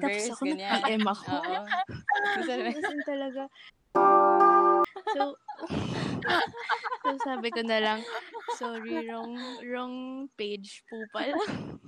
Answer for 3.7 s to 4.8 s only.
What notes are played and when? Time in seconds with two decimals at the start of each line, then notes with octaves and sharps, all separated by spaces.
3.95 G3 D4 F4 G4
4.40 G4